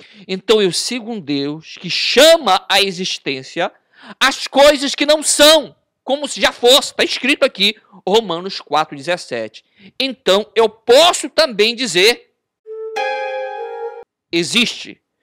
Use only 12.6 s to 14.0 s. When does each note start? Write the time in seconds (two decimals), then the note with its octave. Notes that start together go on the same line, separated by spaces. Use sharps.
12.66 A4
12.96 G#4 C5 G5 G#5
13.57 A#4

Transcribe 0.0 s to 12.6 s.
Então eu sigo um Deus que chama a existência as coisas que não são, como se já fosse. Está escrito aqui, Romanos 4,17. Então eu posso também dizer,